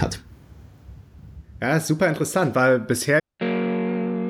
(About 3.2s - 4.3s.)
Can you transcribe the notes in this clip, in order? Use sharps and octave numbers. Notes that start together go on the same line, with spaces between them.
F#3 A#3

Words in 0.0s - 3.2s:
hat. Ja, super interessant, weil bisher